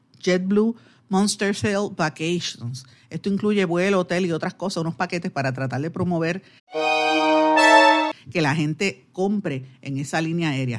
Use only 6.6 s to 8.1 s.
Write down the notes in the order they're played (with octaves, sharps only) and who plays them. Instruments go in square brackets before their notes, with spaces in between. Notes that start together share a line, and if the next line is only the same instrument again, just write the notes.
[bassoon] D#3 [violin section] F#5 G5 D#6
[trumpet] D#4
[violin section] C#5 [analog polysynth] E5 A5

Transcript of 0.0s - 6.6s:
JetBlue Monster Sale Vacations. Esto incluye vuelo, hotel y otras cosas, unos paquetes para tratar de promover